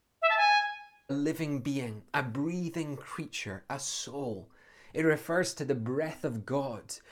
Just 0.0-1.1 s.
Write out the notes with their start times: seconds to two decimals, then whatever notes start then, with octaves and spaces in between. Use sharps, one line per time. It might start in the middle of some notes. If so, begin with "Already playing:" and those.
0.22 E5
0.30 A5
0.37 G#5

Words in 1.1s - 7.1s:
living being, a breathing creature, a soul. It refers to the breath of God